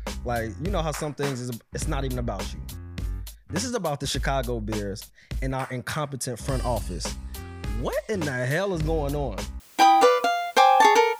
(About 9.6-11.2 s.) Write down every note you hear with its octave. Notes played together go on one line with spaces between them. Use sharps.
E4 G5 B5 D#6
B4 D5 F5
F5
C5 G5 G#5 D6
G#4 C#5 A5
A4 A#4